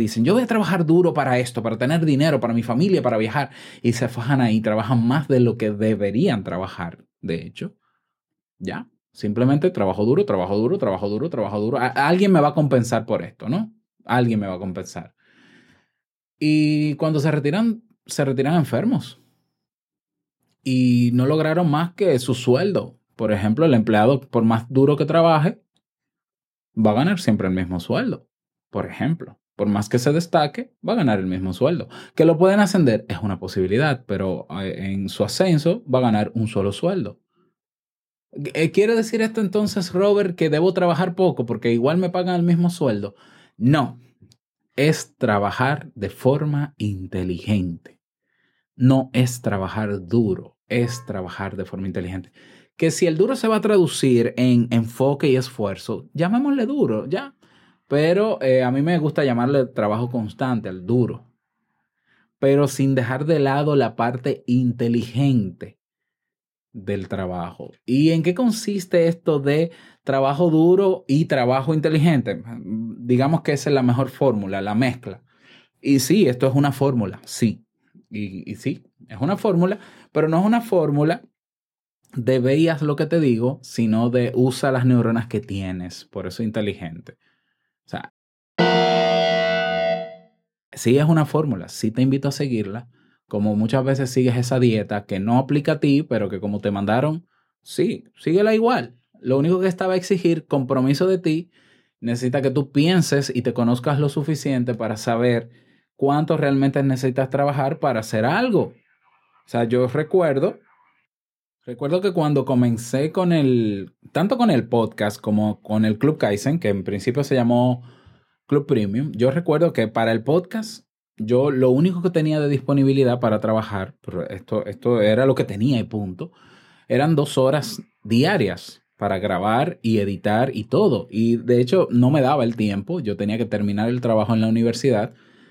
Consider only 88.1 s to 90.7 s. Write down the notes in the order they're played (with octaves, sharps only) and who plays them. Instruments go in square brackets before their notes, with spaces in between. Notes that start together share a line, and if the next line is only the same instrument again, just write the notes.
[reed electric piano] F3 A3 A#4 [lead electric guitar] E5 F#5